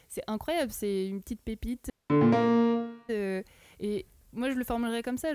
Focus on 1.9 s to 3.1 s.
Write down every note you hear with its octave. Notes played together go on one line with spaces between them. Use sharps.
D3
A#2
A#3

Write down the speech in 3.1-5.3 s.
et moi, je le formulerais comme ça.